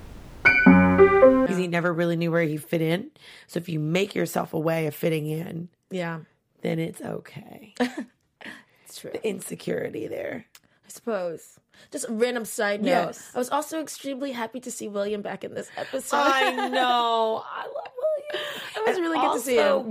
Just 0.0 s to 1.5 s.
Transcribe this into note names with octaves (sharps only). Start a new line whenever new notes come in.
F#6 C#7 D7
F#2
G4
C4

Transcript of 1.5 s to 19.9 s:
Because he never really knew where he fit in. So if you make yourself a way of fitting in, Yeah, then it's okay. it's true. Insecurity there. I suppose. Just a random side note. Yes. I was also extremely happy to see William back in this episode. I know. I love William. It was really good to see Also, him.